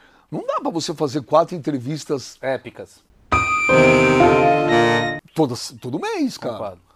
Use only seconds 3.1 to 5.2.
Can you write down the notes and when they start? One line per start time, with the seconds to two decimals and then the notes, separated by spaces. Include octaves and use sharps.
3.32 D#6 D7
3.69 E2 C3 D#3 E3 C5
4.20 D3 F4 A4 D#5
4.68 A#2 A#6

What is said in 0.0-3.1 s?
não dá para você fazer quatro entrevistas Épicas.